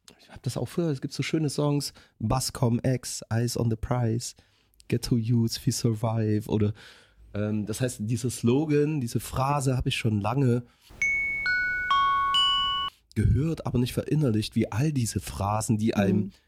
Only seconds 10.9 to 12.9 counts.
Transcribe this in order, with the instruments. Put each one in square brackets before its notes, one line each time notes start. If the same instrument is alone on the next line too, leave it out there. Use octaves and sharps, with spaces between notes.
[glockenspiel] C#7
F#6
C#6
F#7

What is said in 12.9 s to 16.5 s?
gehört, aber nicht verinnerlicht, wie all diese Phrasen, die einem Mhm.